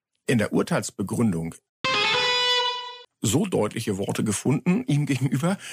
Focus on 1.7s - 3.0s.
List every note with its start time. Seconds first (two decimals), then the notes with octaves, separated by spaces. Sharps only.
1.85 C5
1.95 G#4
2.04 A4
2.14 B4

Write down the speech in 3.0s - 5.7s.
so deutliche Worte gefunden ihm gegenüber,